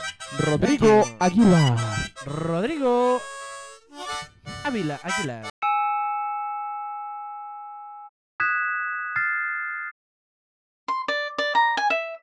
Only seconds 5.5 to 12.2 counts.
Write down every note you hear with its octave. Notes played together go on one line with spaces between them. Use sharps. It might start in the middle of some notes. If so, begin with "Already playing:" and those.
G#5 E6 C#7 E7
D#6 F#6 G#6 B6 E7
F6 A6 C7
C6
D5
D5
A#5
G#5
E5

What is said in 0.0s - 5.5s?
Rodrigo Aguilar. Rodrigo Ávila, Aguilar.